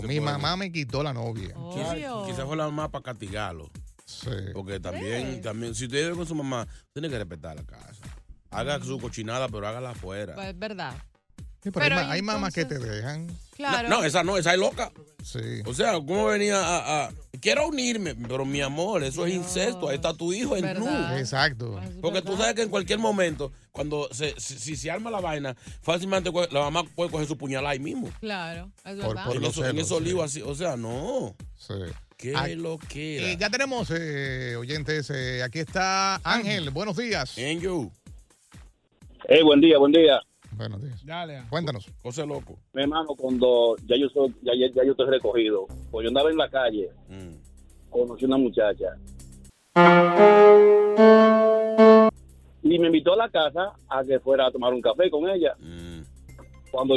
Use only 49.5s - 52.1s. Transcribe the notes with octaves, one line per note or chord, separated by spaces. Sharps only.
F3
G#3
A3
A3